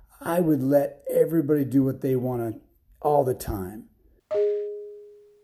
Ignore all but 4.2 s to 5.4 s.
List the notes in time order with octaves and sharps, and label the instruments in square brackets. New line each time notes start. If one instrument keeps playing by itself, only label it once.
[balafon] G#4 D#5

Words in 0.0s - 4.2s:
I would let everybody do what they want all the time.